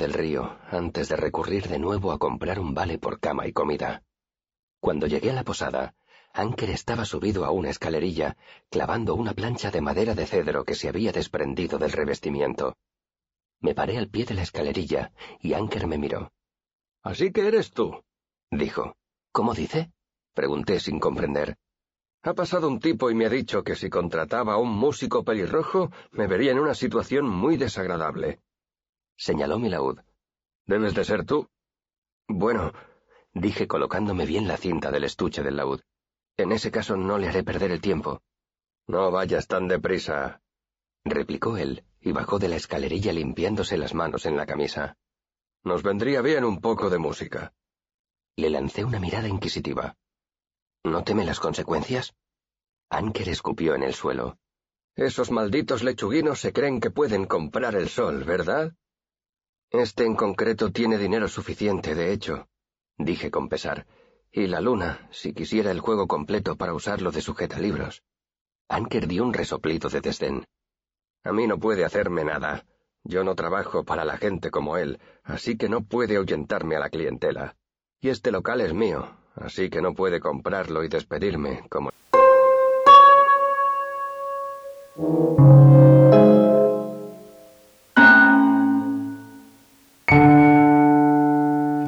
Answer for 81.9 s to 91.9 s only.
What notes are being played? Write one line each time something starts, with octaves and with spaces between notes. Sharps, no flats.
C5
C#5
E2 D#3
C#3 F#3 D#4 C5
G#3 G#4 E5
A2 C4 C#4 A#5 F#6
D3 C#7